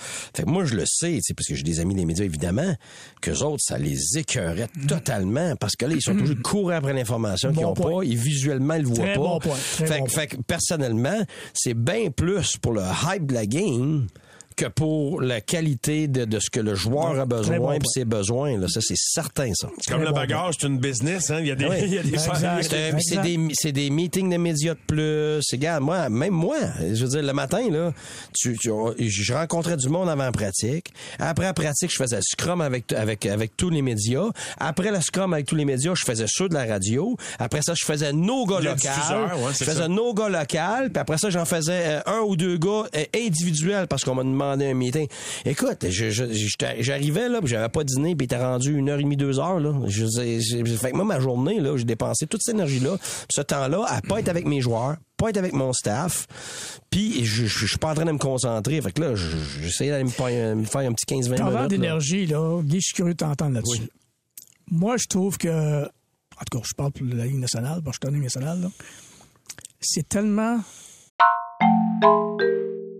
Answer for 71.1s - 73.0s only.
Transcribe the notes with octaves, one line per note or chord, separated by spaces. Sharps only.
F5 A#5 C6 C#6 E6 F#6
F3 A3 F#5 G5
G#4 E5 G#5 B5 C6
G4 A#4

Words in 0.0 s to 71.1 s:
Fait que moi, je le sais, tu sais, parce que j'ai des amis des médias, évidemment, que autres, ça les écœurait totalement parce que là, ils sont toujours courants après l'information qu'ils Bon ont point. pas. Ils visuellement, ils le voient Très pas. bon point. Fait, bon que- fait que personnellement, c'est bien plus pour le hype de la game que pour la qualité de, de ce que le joueur Ouais, a besoin bon puis point. ses besoins. Là. Ça, c'est certain, ça. C'est comme Très le bon bagarre, c'est une business, hein. Il y a des, Oui. il y a des. C'est des, c'est des meetings de médias de plus. C'est, Regarde, moi, même moi, je veux dire, le matin, là, tu, tu- je rencontrais du monde avant la pratique. Après la pratique, je faisais le scrum avec, avec, avec tous les médias. Après le scrum avec tous les médias, je faisais ceux de la radio. Après ça, je faisais nos gars locaux. ouais, je faisais ça. nos gars locaux. Puis après ça, j'en faisais euh, un ou deux gars euh, individuels parce qu'on m'a demandé un meeting. Écoute, je, je- j'étais- j'arrivais là, puis j'avais pas dîné, puis était rendu une heure et demie, deux heures. Là. Je, je- je- fait que moi, ma journée, là, j'ai dépensé toute cette énergie-là, ce temps-là, à pas être avec mes joueurs, pas être avec mon staff, puis je, je, je suis pas en train de me concentrer. Fait que là, je- j'essayais d'aller me faire, me faire un petit 15-20 minutes. Parlant là. d'énergie, là, Guy, je suis curieux de t'entendre là-dessus. Moi, je trouve que, en tout cas, je parle pour la Ligue nationale, que je suis en Ligue nationale, là. c'est tellement